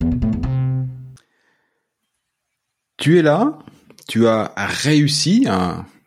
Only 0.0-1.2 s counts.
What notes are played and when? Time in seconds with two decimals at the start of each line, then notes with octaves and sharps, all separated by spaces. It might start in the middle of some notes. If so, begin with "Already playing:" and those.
0.01 E2
0.12 B2
0.22 A2
0.33 E2
0.43 C3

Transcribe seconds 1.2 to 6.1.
Tu es là, tu as réussi un,